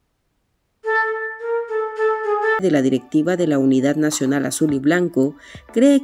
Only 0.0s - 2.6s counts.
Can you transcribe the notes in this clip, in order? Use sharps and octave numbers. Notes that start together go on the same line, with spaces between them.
A4
A#4
A4
A4
G#4
A4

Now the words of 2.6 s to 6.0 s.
de la directiva de la Unidad Nacional Azul y Blanco, cree